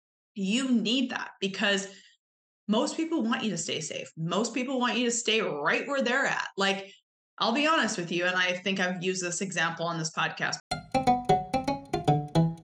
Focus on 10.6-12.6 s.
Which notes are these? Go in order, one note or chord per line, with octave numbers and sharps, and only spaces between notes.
F5
C4
B3
F#3
C4
C#4
F4
D3
E3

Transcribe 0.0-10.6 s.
You need that because most people want you to stay safe. Most people want you to stay right where they're at. Like, I'll be honest with you, and I think I've used this example on this podcast